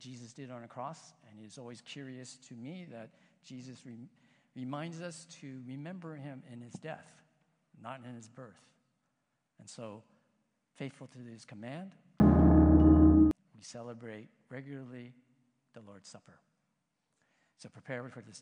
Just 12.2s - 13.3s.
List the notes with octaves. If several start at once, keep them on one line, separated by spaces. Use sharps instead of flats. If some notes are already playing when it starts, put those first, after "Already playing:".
Already playing: D#2 C#3 F3 G#3 D4
D#4
D#4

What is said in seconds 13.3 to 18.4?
we celebrate regularly the Lord's Supper. So prepare for this